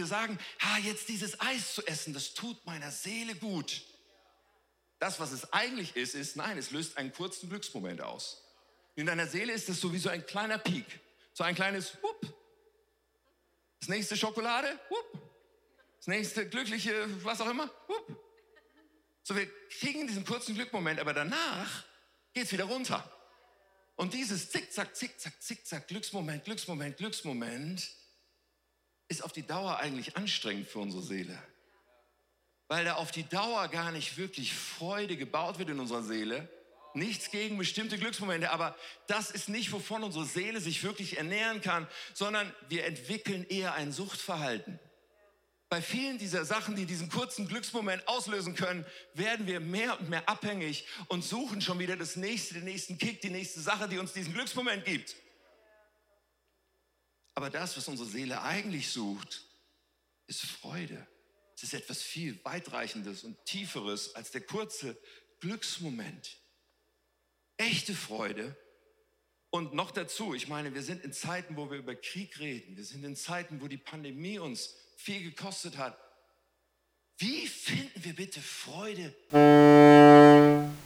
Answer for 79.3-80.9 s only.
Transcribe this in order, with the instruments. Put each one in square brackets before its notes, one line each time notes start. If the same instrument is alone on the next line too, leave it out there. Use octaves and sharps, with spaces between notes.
[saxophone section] D3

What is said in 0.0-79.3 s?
Wir sagen, ha, jetzt dieses Eis zu essen, das tut meiner Seele gut. Das, was es eigentlich ist, ist, nein, es löst einen kurzen Glücksmoment aus. In deiner Seele ist es sowieso ein kleiner Peak, so ein kleines Wupp. Das nächste Schokolade, Wupp. Das nächste glückliche, was auch immer, Wupp. So, wir kriegen diesen kurzen Glückmoment, aber danach geht es wieder runter. Und dieses Zickzack, Zickzack, Zickzack, Glücksmoment, Glücksmoment, Glücksmoment ist auf die Dauer eigentlich anstrengend für unsere Seele. Weil da auf die Dauer gar nicht wirklich Freude gebaut wird in unserer Seele. Nichts gegen bestimmte Glücksmomente, aber das ist nicht, wovon unsere Seele sich wirklich ernähren kann, sondern wir entwickeln eher ein Suchtverhalten. Bei vielen dieser Sachen, die diesen kurzen Glücksmoment auslösen können, werden wir mehr und mehr abhängig und suchen schon wieder das nächste, den nächsten Kick, die nächste Sache, die uns diesen Glücksmoment gibt. Aber das, was unsere Seele eigentlich sucht, ist Freude. Es ist etwas viel weitreichendes und tieferes als der kurze Glücksmoment. Echte Freude. Und noch dazu, ich meine, wir sind in Zeiten, wo wir über Krieg reden. Wir sind in Zeiten, wo die Pandemie uns viel gekostet hat. Wie finden wir bitte Freude